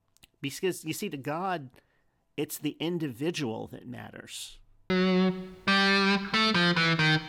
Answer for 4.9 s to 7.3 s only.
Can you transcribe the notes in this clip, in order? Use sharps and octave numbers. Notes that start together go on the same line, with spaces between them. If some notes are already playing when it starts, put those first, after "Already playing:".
Already playing: F#3
G3
A3
F3
E3
D#3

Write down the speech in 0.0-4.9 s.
Because you see, to God, it's the individual that matters.